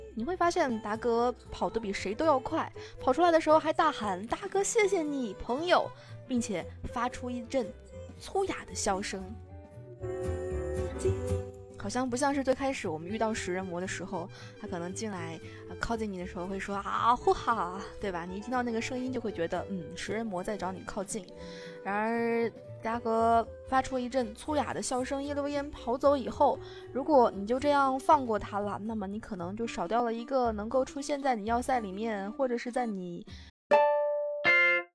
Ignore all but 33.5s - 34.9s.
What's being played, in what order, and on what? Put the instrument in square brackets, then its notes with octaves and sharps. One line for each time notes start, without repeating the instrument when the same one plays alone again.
[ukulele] D5 A5
[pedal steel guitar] F4 C5 F5